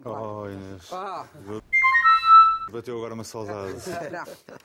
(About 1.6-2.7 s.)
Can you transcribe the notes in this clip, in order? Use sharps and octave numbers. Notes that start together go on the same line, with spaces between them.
C7
C6
A#6
E6